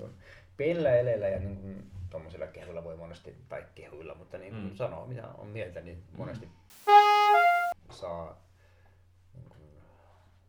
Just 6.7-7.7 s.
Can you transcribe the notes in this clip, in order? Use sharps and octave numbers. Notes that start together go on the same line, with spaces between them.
G#4
F5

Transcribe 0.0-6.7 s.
Niin pienellä eleellä ja niin kuin, tuommoisilla kehuilla voi monesti, tai kehuilla, mutta niin kuin mm. sanoo mitä on mieltä, niin monesti mm.